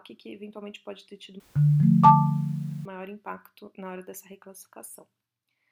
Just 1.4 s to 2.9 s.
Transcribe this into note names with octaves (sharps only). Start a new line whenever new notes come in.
D3
F3 A3
D3 A5 D6